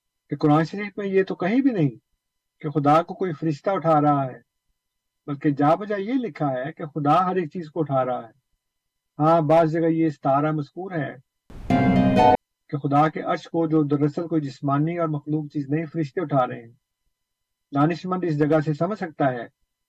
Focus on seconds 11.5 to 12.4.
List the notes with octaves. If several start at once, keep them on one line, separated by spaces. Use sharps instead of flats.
F#2 C3 G3 C4 F5
D#5
B4 D#5 F#5 A5